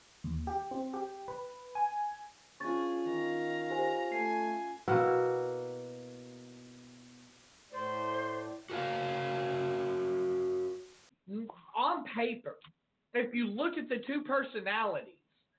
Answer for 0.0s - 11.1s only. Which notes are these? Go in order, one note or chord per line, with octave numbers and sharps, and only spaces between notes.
D#2
G4
C4
G4
B4
G#5
C#4 D4 F4 G#4 C#6 A6
D#3 F5 A#5
G4 C5 G#5
A3 G#5 C7
B2 A#3 E4 F#4
A2 A3 C5 D5
F#4 A#4 C#5 F5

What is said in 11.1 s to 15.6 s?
on paper, if you look at the two personalities,